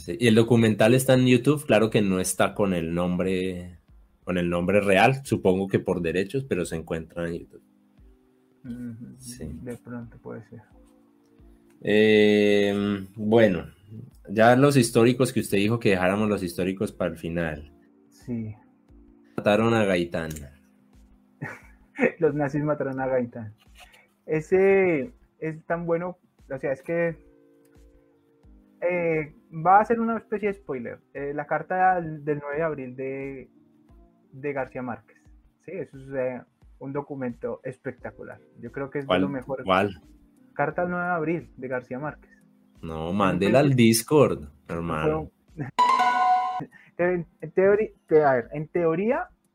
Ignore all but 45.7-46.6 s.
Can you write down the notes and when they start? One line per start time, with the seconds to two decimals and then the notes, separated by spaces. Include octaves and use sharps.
45.79 B5
45.89 C6
45.99 F#5